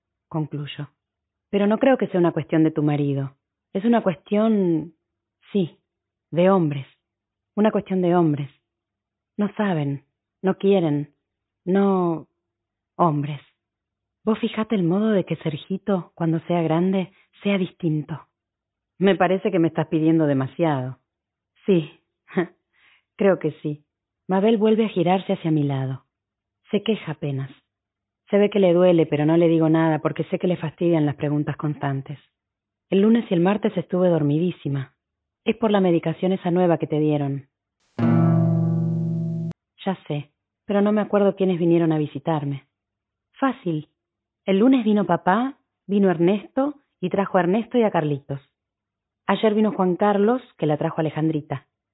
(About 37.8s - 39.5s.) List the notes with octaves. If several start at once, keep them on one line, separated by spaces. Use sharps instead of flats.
A#2 E3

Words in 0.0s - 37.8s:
concluyo. Pero no creo que sea una cuestión de tu marido. Es una cuestión, sí, de hombres. Una cuestión de hombres. No saben, no quieren, no... hombres. Vos fijate el modo de que Sergito, cuando sea grande, sea distinto. Me parece que me estás pidiendo demasiado. Sí, creo que sí. Mabel vuelve a girarse hacia mi lado. Se queja apenas. Se ve que le duele, pero no le digo nada porque sé que le fastidian las preguntas constantes. El lunes y el martes estuve dormidísima. Es por la medicación esa nueva que te dieron.